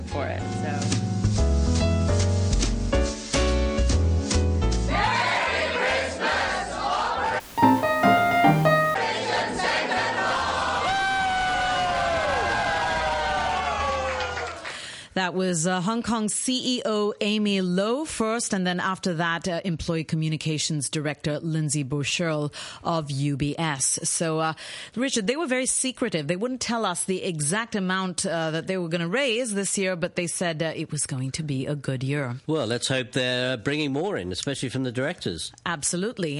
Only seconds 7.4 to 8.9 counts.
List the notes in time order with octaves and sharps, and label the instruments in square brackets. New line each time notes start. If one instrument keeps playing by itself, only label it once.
[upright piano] A#5
[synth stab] A2 G3 C4 [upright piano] A5
[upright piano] D#5
[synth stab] A2 G3 C4 [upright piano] F5
[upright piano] F5
F5
[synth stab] D#2 D#3 G3 A#3 D4 [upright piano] G5
[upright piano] D#5